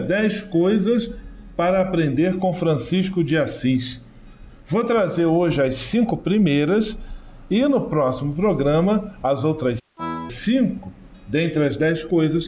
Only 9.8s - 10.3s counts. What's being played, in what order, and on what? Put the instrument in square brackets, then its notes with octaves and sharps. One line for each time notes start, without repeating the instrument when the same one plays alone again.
[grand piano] E2 [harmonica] E4